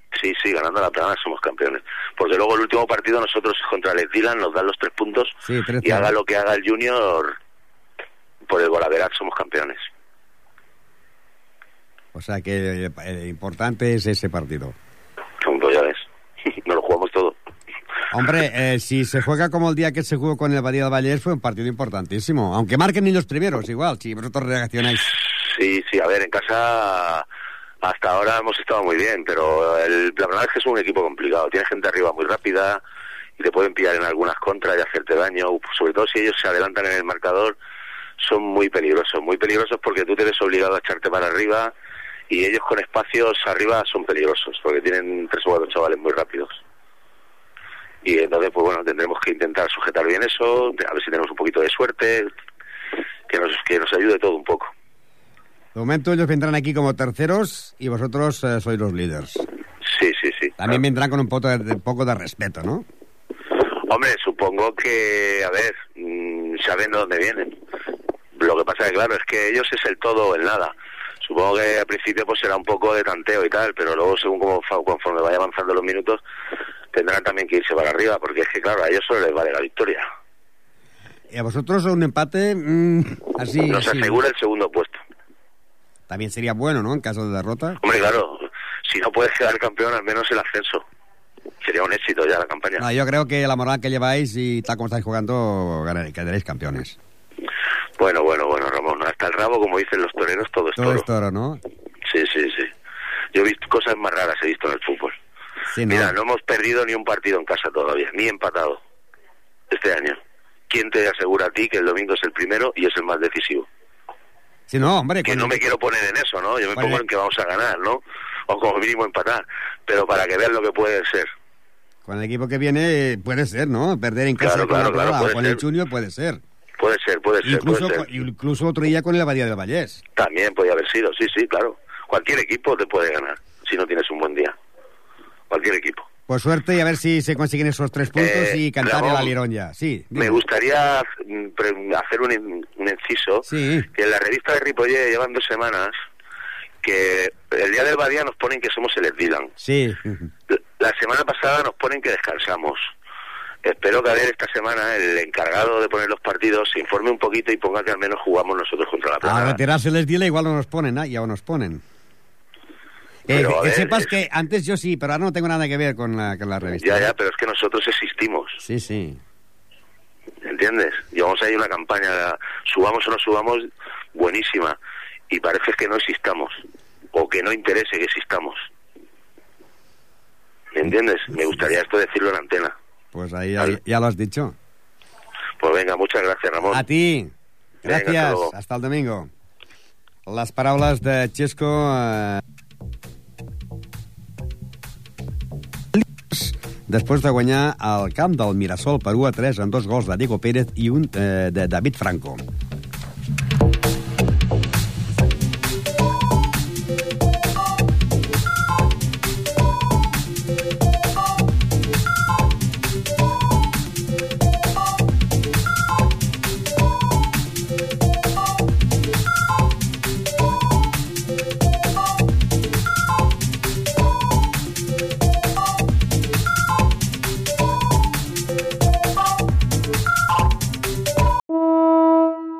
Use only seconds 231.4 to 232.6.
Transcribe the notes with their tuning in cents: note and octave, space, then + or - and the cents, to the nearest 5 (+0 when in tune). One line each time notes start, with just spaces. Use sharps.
E4 -25